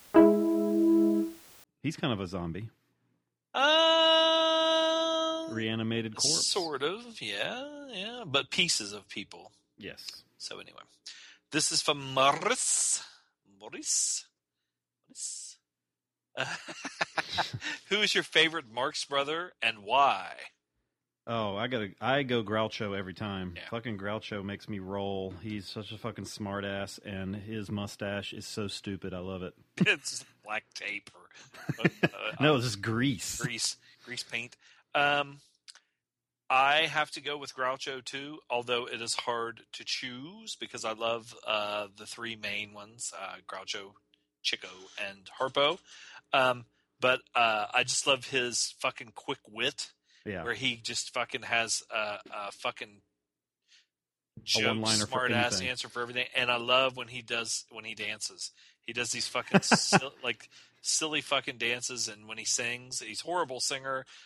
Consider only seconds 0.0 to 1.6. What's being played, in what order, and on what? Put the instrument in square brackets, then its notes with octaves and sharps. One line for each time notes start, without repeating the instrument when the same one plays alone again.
[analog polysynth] G#3 E4